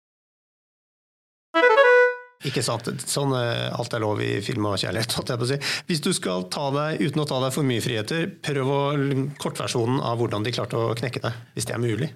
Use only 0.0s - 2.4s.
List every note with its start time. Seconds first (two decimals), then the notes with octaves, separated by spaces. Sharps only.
1.55 E4
1.62 B4
1.69 A4
1.76 C#5
1.84 B4